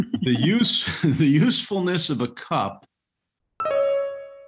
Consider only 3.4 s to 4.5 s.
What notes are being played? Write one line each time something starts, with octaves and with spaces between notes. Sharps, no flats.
E6
D#5
C#5